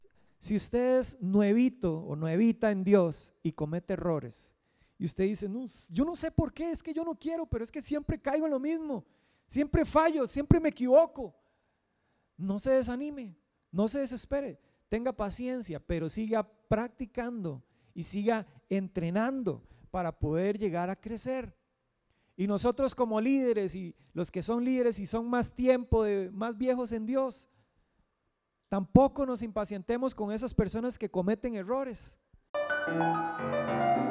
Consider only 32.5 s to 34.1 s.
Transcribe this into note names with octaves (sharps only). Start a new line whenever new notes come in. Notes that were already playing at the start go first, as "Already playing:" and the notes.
D5
F#6
E3
G#5
D#6
F#1
D5
C#2
F5
C3